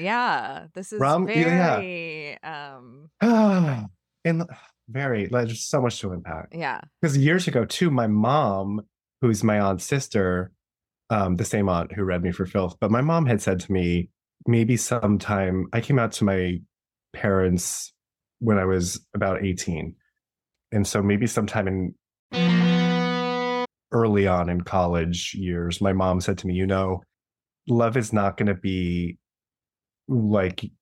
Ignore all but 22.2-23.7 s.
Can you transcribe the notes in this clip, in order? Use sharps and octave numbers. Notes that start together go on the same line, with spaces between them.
F3 B3
A#3
B3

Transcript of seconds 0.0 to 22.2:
Yeah. This is Rom- yeah. very, um, and very like, there's so much to unpack. yeah. Because years ago, too, my mom, who's my aunt's sister, um, the same aunt who read me for filth, but my mom had said to me, maybe sometime I came out to my parents when I was about 18. And so maybe sometime in